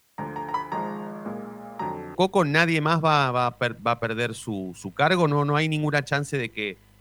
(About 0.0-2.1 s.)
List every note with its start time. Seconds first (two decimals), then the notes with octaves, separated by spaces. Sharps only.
0.18 D2 D3 F3 A#5
0.36 A#5
0.49 A#5
0.54 B5
0.72 G#1 G#2 F3 G#3 A#5
1.25 B1 A#2 G#3
1.79 F2 D3 F#3 A#5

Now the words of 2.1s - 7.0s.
Coco, nadie más va a perder su, su cargo. No, no hay ninguna chance de que,